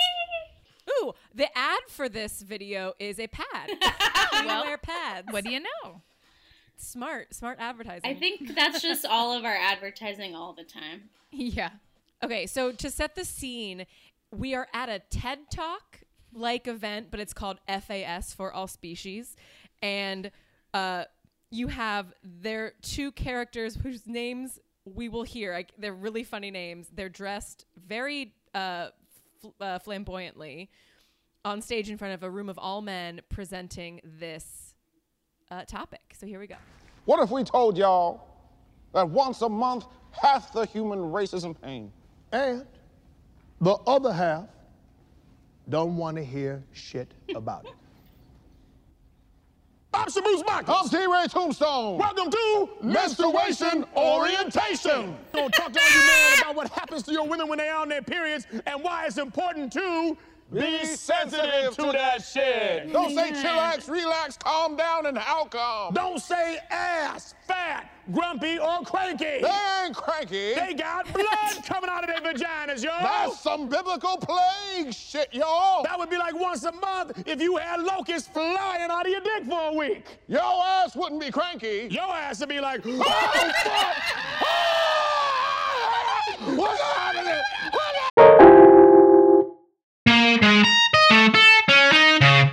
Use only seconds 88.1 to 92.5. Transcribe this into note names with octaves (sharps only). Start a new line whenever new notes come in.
A4 A#4 C#5 D#5
E4 F4 G4 C5 G#5
A#3
G#3
A#5
D#5
A3
A4
C#4
D#4
C#3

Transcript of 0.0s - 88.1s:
Ooh, the ad for this video is a pad. we Well, wear pads. What do you know? Smart, smart advertising. I think that's just all of our advertising all the time. Yeah. Okay, so to set the scene, we are at a TED Talk like event, but it's called FAS for all species. And uh, you have their two characters whose names we will hear. I, they're really funny names. They're dressed very uh, fl- uh, flamboyantly on stage in front of a room of all men presenting this uh, topic. So here we go. What if we told y'all that once a month half the human race is in pain? And the other half don't want to hear shit about it. I'm Shaboose Michaels. I'm T. Ray Tombstone. Welcome to Menstruation Orientation. Gonna talk to all you men about what happens to your women when they are on their periods and why it's important to Be sensitive to that shit. Don't say chillax, relax, calm down, and how come? Don't say ass, fat, grumpy, or cranky. They ain't cranky. They got blood coming out of their vaginas, y'all. That's some biblical plague shit, y'all. That would be like once a month if you had locusts flying out of your dick for a week. Your ass wouldn't be cranky. Your ass would be like, oh, fuck! What's happening?